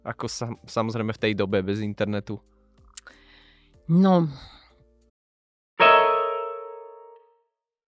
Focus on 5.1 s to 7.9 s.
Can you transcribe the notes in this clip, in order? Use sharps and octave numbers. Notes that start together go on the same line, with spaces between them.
A4 A#4 C#5 D#5 E5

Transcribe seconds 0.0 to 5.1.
Ako sa, samozrejme v tej dobe bez internetu? No,